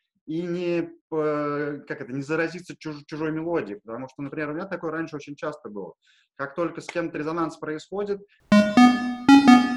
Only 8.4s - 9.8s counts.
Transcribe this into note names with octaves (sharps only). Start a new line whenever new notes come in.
G#3
B3
C#4
B3